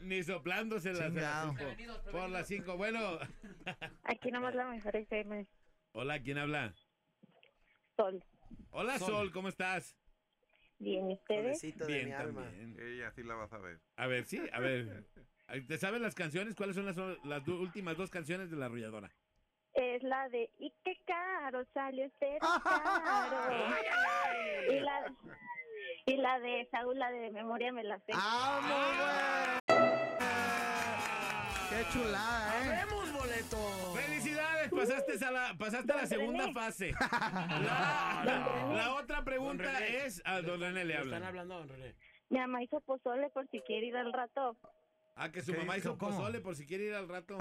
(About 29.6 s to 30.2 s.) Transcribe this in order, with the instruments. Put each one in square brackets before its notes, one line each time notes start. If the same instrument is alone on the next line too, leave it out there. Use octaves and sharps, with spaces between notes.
[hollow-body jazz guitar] E5